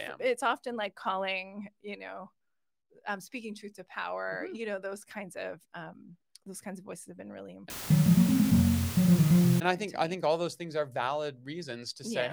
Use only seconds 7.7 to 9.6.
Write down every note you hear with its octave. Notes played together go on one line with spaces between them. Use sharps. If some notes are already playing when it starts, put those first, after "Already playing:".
D#3 F#3
F3 G#3
F#3 A#3
G#3 C4
G#3 C4
F2 C3 F#3 A#3
F#3
F3
D#3
F3
C3